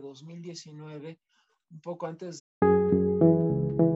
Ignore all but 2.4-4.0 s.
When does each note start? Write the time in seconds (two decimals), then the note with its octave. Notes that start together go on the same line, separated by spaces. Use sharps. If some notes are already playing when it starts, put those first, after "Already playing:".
2.62 F#2 G#4
2.92 F#2
3.21 E3
3.50 C#2
3.79 E3